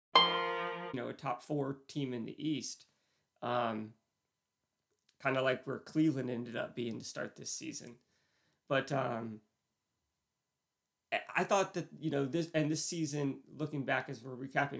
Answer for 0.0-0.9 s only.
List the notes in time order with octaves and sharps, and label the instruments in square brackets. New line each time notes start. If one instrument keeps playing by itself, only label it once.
[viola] F3 A#4 [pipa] C6